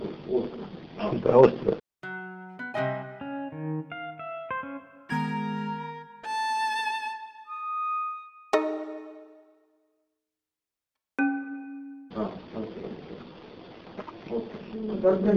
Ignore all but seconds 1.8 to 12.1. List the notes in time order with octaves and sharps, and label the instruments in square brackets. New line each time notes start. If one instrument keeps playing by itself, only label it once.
[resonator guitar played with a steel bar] F#3
B3
C3 G3 G#3 D4 D#5 G#5
[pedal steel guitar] C#4
D#3
F5
E5
C5
C#4
[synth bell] D#3 B3 G#6 [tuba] G#3 [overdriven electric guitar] A#4 [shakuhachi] A#5
[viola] A5
[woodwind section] D#6
[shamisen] D#4 A4 D#5
[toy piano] C#4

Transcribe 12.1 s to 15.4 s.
а, острую. Так,